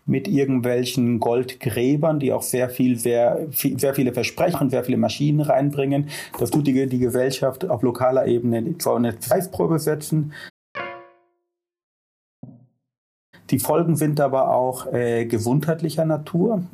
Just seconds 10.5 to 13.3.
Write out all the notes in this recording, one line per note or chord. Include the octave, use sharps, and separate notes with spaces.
F4 B4 C#5 D5